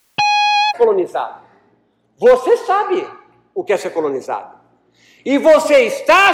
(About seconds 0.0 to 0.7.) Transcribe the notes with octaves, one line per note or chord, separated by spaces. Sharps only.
G#5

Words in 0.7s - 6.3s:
colonizado. Você sabe o que é ser colonizado. E você está